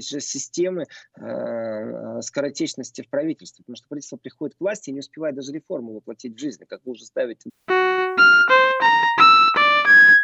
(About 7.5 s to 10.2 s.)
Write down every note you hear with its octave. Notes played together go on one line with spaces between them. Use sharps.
F#4
F6
C5
A#5
E6
D5
G#6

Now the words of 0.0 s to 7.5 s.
же системы э, скоротечности в правительстве, потому что правительство приходит к власти и не успевает даже реформу воплотить в жизнь, как вы уже ставите